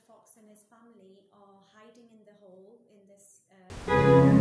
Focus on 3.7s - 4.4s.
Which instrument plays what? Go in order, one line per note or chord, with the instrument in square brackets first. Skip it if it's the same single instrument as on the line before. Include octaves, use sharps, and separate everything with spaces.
[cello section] F2 C#3 G#3 G#4 B4